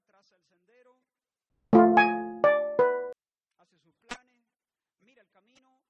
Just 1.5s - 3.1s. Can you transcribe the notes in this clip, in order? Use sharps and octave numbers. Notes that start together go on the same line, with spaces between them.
A3 F4
G#5
D5
B4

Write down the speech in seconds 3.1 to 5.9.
hace sus planes, mira el camino